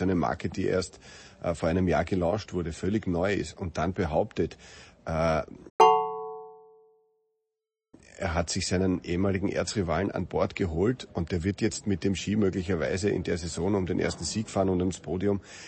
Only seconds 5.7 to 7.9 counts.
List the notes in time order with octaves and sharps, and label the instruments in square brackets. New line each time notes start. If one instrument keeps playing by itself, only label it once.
[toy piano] A4 F#5 A5 B5 C#6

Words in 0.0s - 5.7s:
eine Marke, die erst äh, vor einem Jahr gelauncht wurde, völlig neu ist und dann behauptet, äh,